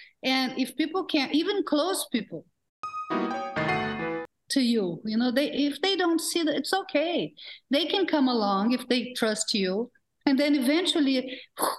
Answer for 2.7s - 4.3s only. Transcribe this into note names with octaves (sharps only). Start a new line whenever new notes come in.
D#6
G3 A#3 B3 D#4 E4 F#4
C#5 G5
C2 A2 D#3 D#5 A6 C7
G1 A3 F#4 F#5 C7 D#7
E3 B4